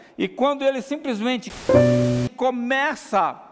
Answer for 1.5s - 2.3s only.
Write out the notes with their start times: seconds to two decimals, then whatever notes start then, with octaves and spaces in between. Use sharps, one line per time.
1.69 C5
1.74 B2 D5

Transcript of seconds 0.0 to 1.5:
e quando ele simplesmente